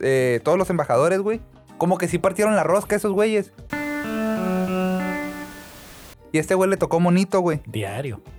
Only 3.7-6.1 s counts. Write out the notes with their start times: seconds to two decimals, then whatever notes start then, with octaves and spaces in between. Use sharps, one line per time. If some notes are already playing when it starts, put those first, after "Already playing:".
3.73 D4
4.04 A3
4.37 F#3
4.68 F#3
5.00 D4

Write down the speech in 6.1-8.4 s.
Y a este güey le tocó monito, güey. Diario.